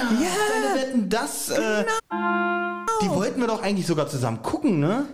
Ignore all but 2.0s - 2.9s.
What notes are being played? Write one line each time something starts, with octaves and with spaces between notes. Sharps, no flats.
G#3 E4 F4 A5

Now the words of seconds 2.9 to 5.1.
die wollten wir doch eigentlich sogar zusammen gucken, ne?